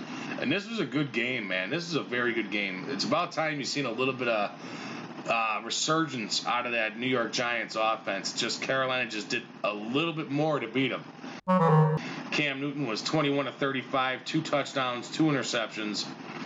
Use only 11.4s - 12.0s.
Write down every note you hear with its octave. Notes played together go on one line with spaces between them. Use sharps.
F#3
E3
D#3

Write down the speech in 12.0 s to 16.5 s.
Cam Newton was 21 to 35, two touchdowns, two interceptions